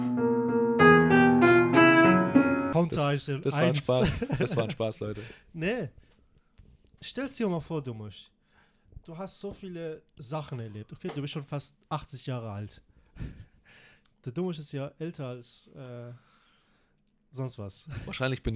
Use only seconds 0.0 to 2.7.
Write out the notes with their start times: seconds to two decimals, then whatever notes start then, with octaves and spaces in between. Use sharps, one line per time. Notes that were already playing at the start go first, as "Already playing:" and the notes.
Already playing: B2
0.17 A#3
0.48 A#3
0.79 E2 G#4
1.10 B2 G4
1.42 B2 F4
1.73 C#3 E4
2.04 F#3
2.35 C#4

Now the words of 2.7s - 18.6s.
So einstellen. Das war ein. Spaß. Das war ein Spaß, Leute. Nee. Stell's dir mal vor, Dummusch. Du hast so viele Sachen erlebt. Okay, du bist schon fast 80 Jahre alt. Der Dummusch ist ja älter als äh, sonst was. Wahrscheinlich bin